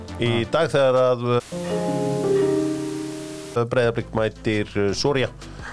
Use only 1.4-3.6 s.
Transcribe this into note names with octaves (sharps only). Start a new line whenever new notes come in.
F3
G#3
C#3
C#3
G4
D#4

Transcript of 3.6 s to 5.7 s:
breyðarblik mætir uh, Soria